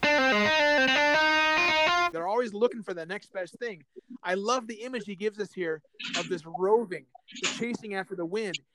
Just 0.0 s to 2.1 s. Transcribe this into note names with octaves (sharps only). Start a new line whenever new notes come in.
D4
C4
G#3
D#4
D4
C4
C4
D4
D#4
F4
D#4
F4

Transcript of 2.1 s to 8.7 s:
They're always looking for the next best thing. I love the image he gives us here of this roving, the chasing after the wind.